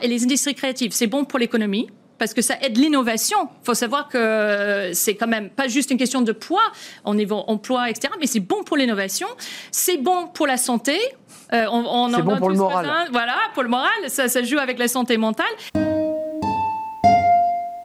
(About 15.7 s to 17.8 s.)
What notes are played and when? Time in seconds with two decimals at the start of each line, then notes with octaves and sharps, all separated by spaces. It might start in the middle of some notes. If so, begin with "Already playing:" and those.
15.75 D#4
16.42 A5
17.04 F5